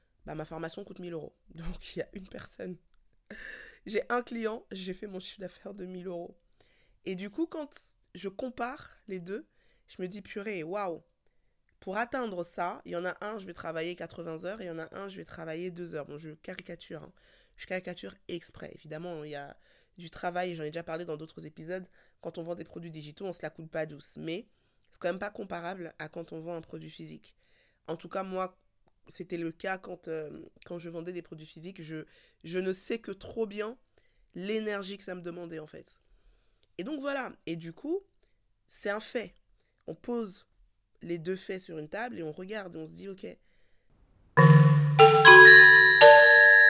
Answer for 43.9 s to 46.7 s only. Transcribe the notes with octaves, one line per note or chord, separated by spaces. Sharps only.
D3 E3
A4 G5
F#4 B5 C6 G#6
A6 A#6
A#4 D5 A5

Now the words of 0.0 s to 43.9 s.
bah, ma formation coûte 1000 euros. Donc il y a une personne. J'ai un client, j'ai fait mon chiffre d'affaires de 1000 euros. Et du coup, quand je compare les deux, je me dis, purée, waouh, pour atteindre ça, il y en a un, je vais travailler 80 heures, et il y en a un, je vais travailler 2 heures. Bon, je caricature. Hein. Je caricature exprès. Évidemment, il y a du travail, j'en ai déjà parlé dans d'autres épisodes. Quand on vend des produits digitaux, on se la coule pas douce. Mais c'est quand même pas comparable à quand on vend un produit physique. En tout cas, moi, c'était le cas quand, euh, quand je vendais des produits physiques. Je, je ne sais que trop bien l'énergie que ça me demandait, en fait. Et donc voilà. Et du coup, c'est un fait. On pose les deux faits sur une table et on regarde et on se dit, ok,